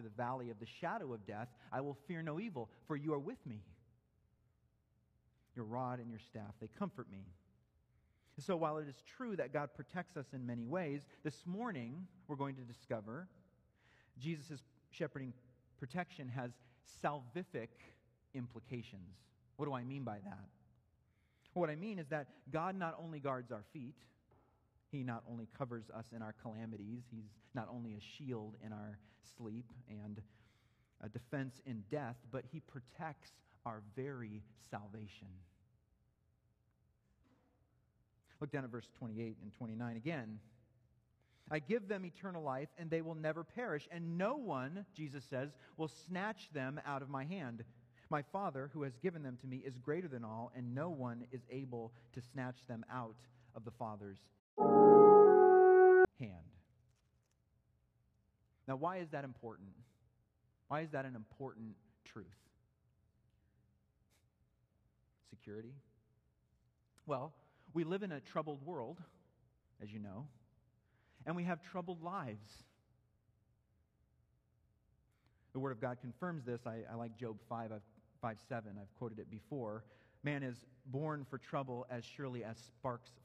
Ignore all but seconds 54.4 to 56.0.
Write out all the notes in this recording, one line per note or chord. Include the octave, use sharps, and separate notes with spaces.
D#2 D3 G3 A#3 G#4
F#4